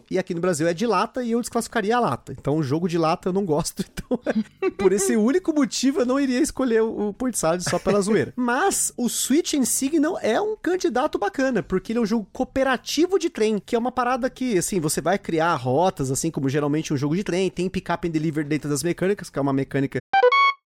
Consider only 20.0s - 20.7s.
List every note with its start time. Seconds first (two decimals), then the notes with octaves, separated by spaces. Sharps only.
20.14 G5
20.23 B4
20.32 C#6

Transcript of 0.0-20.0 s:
E aqui no Brasil é de lata e eu desclassificaria a lata. Então, o jogo de lata eu não gosto. Então, por esse único motivo, eu não iria escolher o, Point Salad só pela zoeira. Mas o Switch and Signal é um candidato bacana, porque ele é um jogo cooperativo de trem, que é uma parada que, assim, você vai criar rotas, assim como geralmente um jogo de trem, tem pick-up and deliver dentro das mecânicas, que é uma mecânica